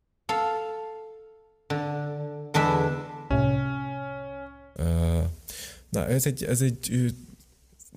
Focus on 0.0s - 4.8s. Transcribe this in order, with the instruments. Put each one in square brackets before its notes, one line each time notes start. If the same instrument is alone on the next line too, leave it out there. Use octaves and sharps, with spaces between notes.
[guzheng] A4 F5
D3
E2 D3 G#3 D4 E5 B5
[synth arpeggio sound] C2 A2 C3 [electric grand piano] C#4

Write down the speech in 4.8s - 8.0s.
Na, ez egy, ez egy